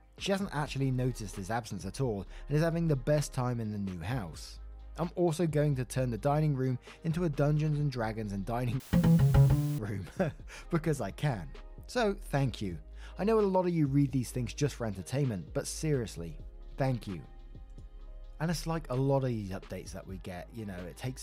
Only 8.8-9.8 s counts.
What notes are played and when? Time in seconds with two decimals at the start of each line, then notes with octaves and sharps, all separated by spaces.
8.93 F3
9.04 E3
9.19 C#3
9.34 C#3
9.50 D3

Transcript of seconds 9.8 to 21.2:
room because I can. So, thank you. I know a lot of you read these things just for entertainment, but seriously, thank you. And it's like a lot of these updates that we get, you know, it takes